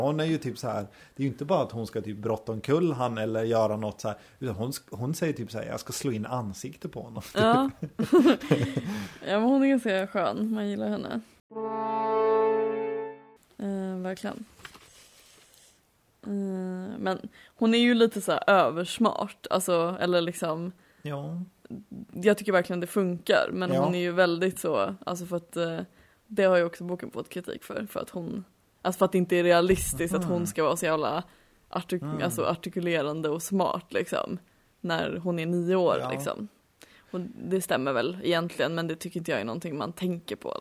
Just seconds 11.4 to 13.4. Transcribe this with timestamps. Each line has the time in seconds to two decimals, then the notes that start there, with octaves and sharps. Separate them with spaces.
11.53 C#3 A3 A4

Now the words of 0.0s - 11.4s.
Hon är ju typ så här. Det är ju inte bara att hon ska typ brotta omkull han eller göra något så här. Utan hon, hon säger typ så här. Jag ska slå in ansikte på honom. Ja. ja men hon är ganska skön, man gillar henne.